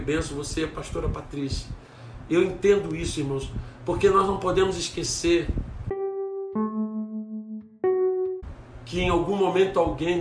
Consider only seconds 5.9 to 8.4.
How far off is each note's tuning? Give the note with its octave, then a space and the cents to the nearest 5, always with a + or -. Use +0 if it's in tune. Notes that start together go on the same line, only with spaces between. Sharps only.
G4 -10
A3 -30
F#4 +10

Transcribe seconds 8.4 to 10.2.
que em algum momento alguém